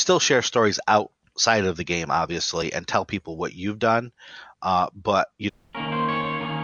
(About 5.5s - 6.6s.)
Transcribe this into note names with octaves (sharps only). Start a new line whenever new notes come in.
D#3 A#3 C#4 A#4
C5
C#5
C#5
D#3 A#3 C#4 D#4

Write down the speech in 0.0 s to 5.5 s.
still share stories outside of the game, obviously, and tell people what you've done, uh, but you